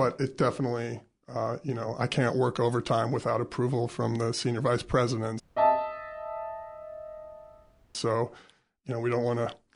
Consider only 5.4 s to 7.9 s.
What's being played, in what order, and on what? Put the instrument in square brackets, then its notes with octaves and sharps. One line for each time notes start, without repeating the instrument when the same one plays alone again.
[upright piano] D#5 E5 A5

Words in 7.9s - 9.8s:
So, you know, we don't want to